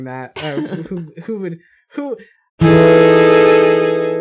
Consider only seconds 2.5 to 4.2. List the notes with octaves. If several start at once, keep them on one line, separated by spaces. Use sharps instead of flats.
E3 D#4 G#4 A4